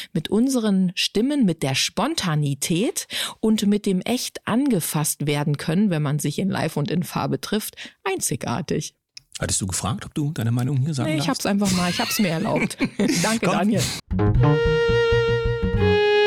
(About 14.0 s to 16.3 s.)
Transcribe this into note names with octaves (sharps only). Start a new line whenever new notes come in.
F#2
G#2
A#2
B2
D3 A#4
D#3
A#2
A#2
A#2
A#2
F#2
G#2
F#2 G#4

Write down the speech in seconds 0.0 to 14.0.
mit unseren Stimmen, mit der Spontanität und mit dem echt angefasst werden können, wenn man sich in Live und in Farbe trifft, einzigartig. Hattest du gefragt, ob du deine Meinung hier sagen Nee, ich hab's einfach mal, ich hab's mir erlaubt. Danke, Kommt Daniel.